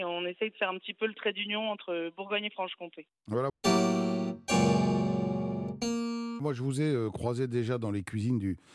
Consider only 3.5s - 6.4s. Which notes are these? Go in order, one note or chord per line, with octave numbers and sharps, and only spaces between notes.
A2 F#3 A#3 G4 A4
C#2 F#2 A#2 C#5 G5
A#3